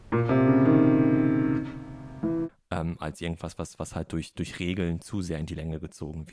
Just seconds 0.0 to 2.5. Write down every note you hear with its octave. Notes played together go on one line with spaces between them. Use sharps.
A#2
C3
C#3
D#3
E3